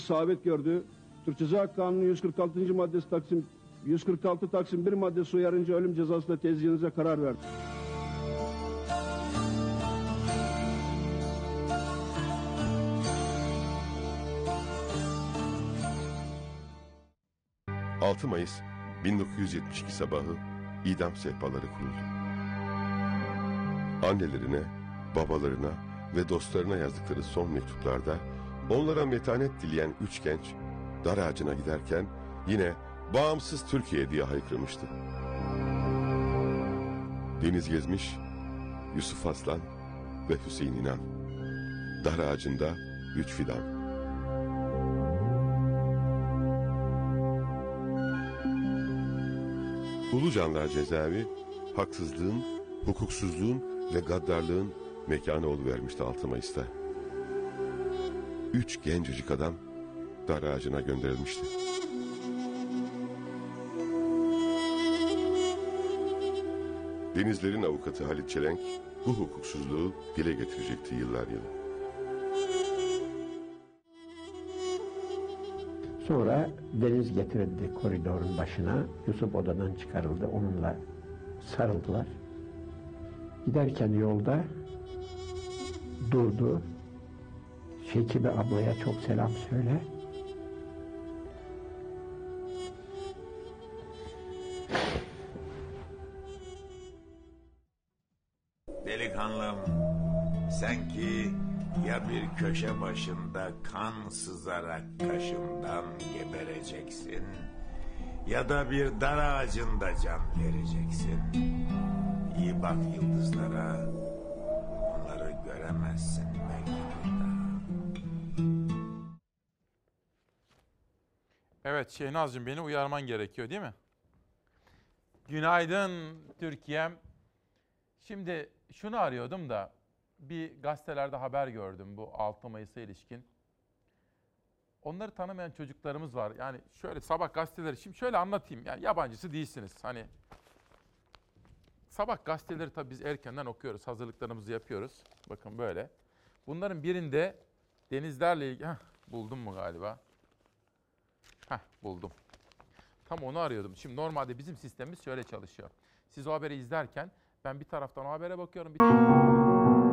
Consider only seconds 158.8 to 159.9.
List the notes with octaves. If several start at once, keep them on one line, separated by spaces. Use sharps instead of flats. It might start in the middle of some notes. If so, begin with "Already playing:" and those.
Already playing: A#3 C#6
B2
C#2
A#3
F#3
B2